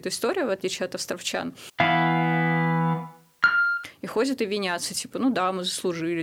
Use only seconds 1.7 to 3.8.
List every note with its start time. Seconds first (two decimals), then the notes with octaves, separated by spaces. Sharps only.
1.80 E3 B3 F5
3.44 F6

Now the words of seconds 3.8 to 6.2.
и ходят и винятся, типа, ну да, мы заслужили,